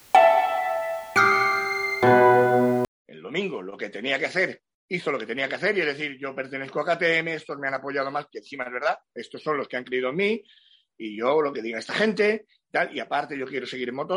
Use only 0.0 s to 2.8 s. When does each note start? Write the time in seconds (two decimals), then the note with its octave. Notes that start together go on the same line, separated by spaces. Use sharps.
0.15 E5 F#5 A5
1.16 G4 D#6 F6 C7 C#7
2.03 B2 B3 B4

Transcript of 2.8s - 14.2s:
el domingo, lo que tenía que hacer hizo lo que tenía que hacer y es decir, yo pertenezco a KTM, estos me han apoyado más, que encima es verdad, estos son los que han creído en mí y yo lo que diga esta gente, tal, y aparte yo quiero seguir en Moto